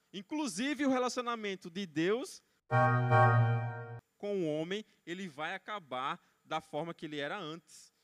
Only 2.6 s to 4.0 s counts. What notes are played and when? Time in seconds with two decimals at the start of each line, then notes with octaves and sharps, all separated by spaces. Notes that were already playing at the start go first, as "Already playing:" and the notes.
2.71 B2 F#4 A#4 D#5 G5
3.10 A#2 F#4 A#4 D#5 G5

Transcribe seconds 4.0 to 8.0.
com o homem, ele vai acabar da forma que ele era antes.